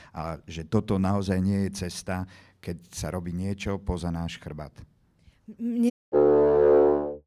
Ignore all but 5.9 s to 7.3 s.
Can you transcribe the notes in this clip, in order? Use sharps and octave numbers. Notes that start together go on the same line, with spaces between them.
D2